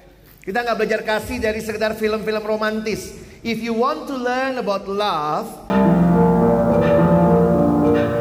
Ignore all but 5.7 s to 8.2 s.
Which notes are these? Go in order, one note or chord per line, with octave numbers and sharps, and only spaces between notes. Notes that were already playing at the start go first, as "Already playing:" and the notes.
Already playing: C2
F3
A#3
A#2
E2
F3
A#3
D3
A#2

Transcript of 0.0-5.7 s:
Kita nggak belajar kasih dari sekedar film-film romantis. If you want to learn about love,